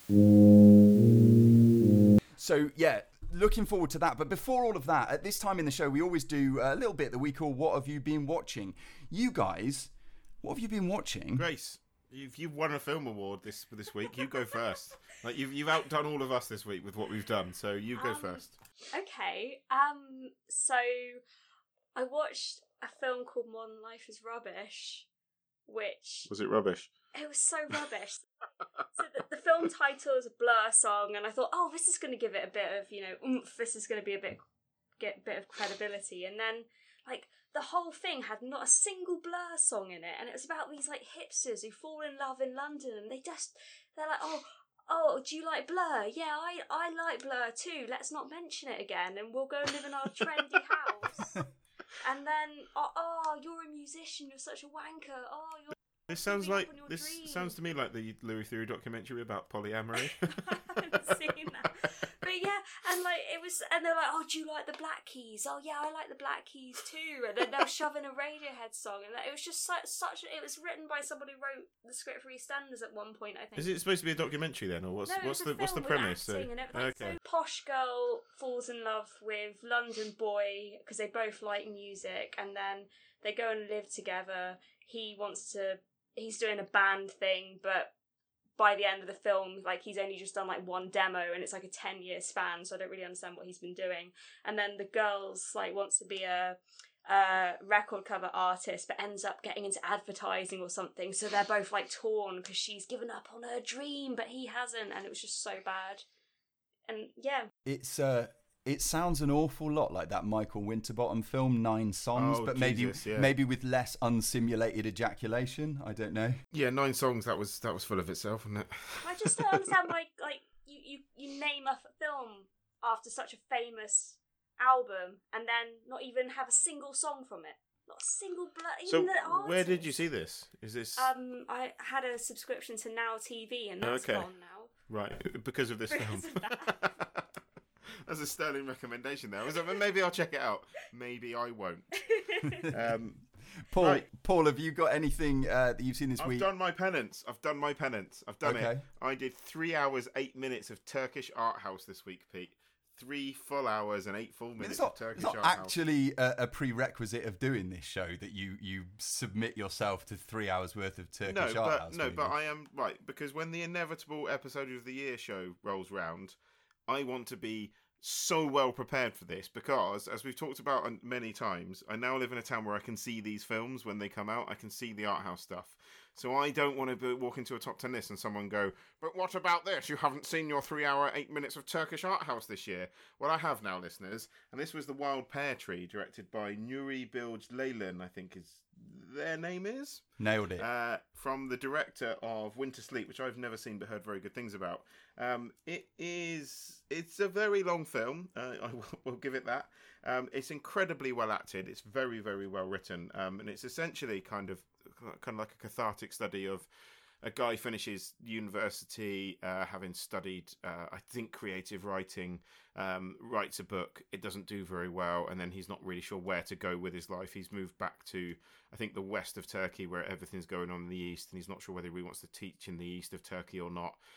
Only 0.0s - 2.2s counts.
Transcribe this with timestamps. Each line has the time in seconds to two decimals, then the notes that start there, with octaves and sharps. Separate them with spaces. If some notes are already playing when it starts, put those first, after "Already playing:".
0.10 G#2
0.96 A#2
1.81 G#2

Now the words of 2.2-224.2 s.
So, yeah, looking forward to that. But before all of that, at this time in the show, we always do a little bit that we call What Have You Been Watching? You guys, what have you been watching? Grace, if you've won a film award this this week, you go first. Like you've you've outdone all of us this week with what we've done, so you go Um, first. Okay. Um. So, I watched a film called Modern Life is Rubbish, which Was it rubbish? it was so rubbish. so the, the film title is a Blur song, and I thought, oh, this is going to give it a bit of you know, oomph. This is going to be a bit get bit of credibility, and then like the whole thing had not a single Blur song in it, and it was about these like hipsters who fall in love in London, and they just they're like, oh. Oh, do you like Blur? Yeah, I, I like Blur too. Let's not mention it again, and we'll go live in our trendy house. And then, oh, oh, you're a musician. You're such a wanker. Oh, you're This sounds like this dreams. sounds to me like the Louis Theroux documentary about polyamory. I haven't seen that. Yeah, and like it was, and they're like, "Oh, do you like the Black Keys? Oh yeah, I like the Black Keys too." And then they were shoving a Radiohead song, and it was just such, such. It was written by somebody who wrote the script for EastEnders at one point, I think. Is it supposed to be a documentary then, or what's No, what's the what's the premise? acting and everything. okay, So posh girl falls in love with London boy because they both like music, and then they go and live together. He wants to. He's doing a band thing, but by the end of the film, like he's only just done like one demo, and it's like a ten year span. So I don't really understand what he's been doing. And then the girl's like wants to be a a record cover artist but ends up getting into advertising or something so they're both like torn because she's given up on her dream but he hasn't and it was just so bad and yeah It's uh it sounds an awful lot like that Michael Winterbottom film Nine Songs, Oh, but maybe Jesus, yeah. maybe with less unsimulated ejaculation. I don't know. yeah, nine songs. That was that was full of itself, wasn't it? i just don't understand why like you, you you name a film after such a famous album and then not even have a single song from it not a single Blur So the where did you see this? Is this um i had a subscription to now tv and that's Okay. gone now right because of this Because film? of That's a sterling recommendation there. Was it- Maybe I'll check it out. Maybe I won't. Um, Paul, Right. Paul, have you got anything uh, that you've seen this week? I've done my penance. I've done my penance. I've done Okay. it. I did three hours, eight minutes of Turkish art house this week, Pete. Three full hours and eight full minutes It's not, of Turkish it's not art house. actually a, a prerequisite of doing this show that you, you submit yourself to three hours worth of Turkish No, art but house. no, movie. but I am right because when the inevitable episode of the year show rolls round, I want to be so well prepared for this because, as we've talked about many times, I now live in a town where I can see these films when they come out. I can see the art house stuff, so I don't want to be, walk into a top ten list and someone go, "But what about this? You haven't seen your three-hour, eight minutes of Turkish art house this year." Well, I have now, listeners, and this was the Wild Pear Tree, directed by Nuri Bilge Ceylan, I think is their name is Nailed it. uh, from the director of Winter Sleep, which I've never seen but heard very good things about. Um, it is it's a very long film. Uh, I will, will give it that. Um, it's incredibly well acted. It's very very well written, um, and it's essentially kind of kind of like a cathartic study of. A guy finishes university, uh, having studied, uh, I think, creative writing, um, writes a book. It doesn't do very well, and then he's not really sure where to go with his life. He's moved back to, I think, the west of Turkey, where everything's going on in the east, and he's not sure whether he wants to teach in the east of Turkey or not.